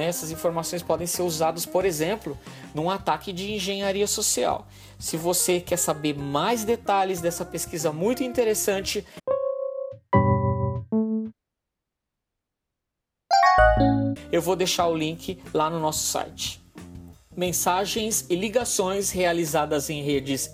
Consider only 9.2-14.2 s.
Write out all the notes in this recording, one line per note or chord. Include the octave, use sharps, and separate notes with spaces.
C5 C#5
E2 G2 B2 G4 C#5 B5
A3
F5 G5
F#5 G#5 C#6 A#6
A1 D#5 F#6
A2 C#4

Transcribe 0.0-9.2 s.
Essas informações podem ser usadas, por exemplo, num ataque de engenharia social. Se você quer saber mais detalhes dessa pesquisa muito interessante,